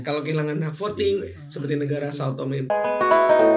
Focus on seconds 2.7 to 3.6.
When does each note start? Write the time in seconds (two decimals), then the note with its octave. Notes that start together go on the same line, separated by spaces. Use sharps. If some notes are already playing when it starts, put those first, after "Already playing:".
Already playing: G#3 G#4 B4 D#5
2.84 B3
3.01 F#4
3.11 B3 E4
3.29 D#4
3.39 A2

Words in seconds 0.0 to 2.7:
kalau kehilangan hak voting seperti negara Sao Tome and